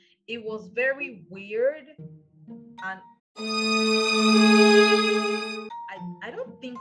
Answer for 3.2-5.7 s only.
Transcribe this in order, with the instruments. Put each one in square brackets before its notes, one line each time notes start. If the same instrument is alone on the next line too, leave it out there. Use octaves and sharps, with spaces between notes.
[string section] A3 D#6
[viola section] G#4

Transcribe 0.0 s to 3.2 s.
It was very weird, and